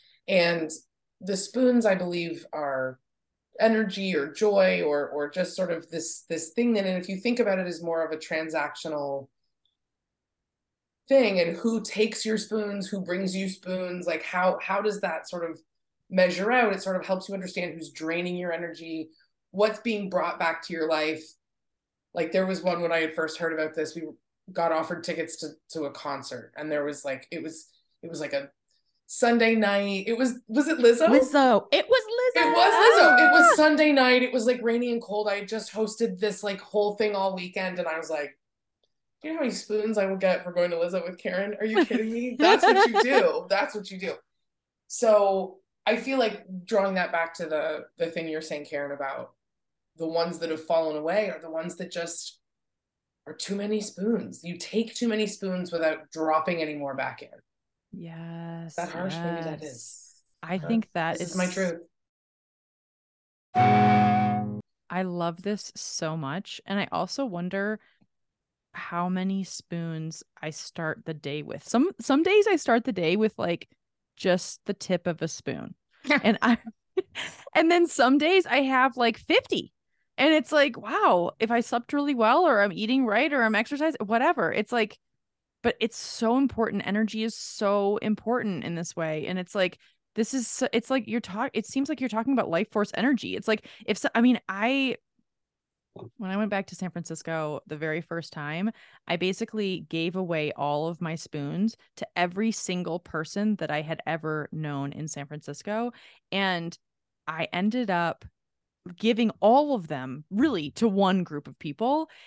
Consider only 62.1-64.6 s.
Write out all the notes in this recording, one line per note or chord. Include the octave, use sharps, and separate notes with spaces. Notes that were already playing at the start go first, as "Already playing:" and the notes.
G#2 B2 G#3 F#5